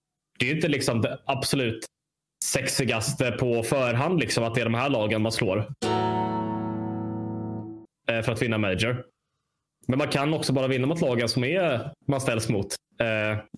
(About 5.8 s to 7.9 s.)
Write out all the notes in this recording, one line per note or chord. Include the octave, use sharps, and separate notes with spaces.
E2 A2 F#3 F#4 A4 A#5